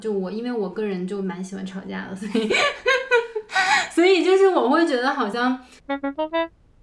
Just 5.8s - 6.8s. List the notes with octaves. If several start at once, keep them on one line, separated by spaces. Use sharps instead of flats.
C#4
C#4
D#4
E4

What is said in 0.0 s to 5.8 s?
就我，因为我个人就蛮喜欢吵架的，所以所以就是我会觉得好像。